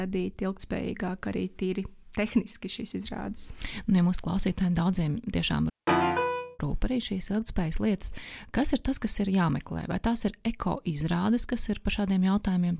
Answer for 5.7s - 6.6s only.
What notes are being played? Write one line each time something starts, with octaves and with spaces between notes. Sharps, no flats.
F2 D3 F3 E4
F4
B4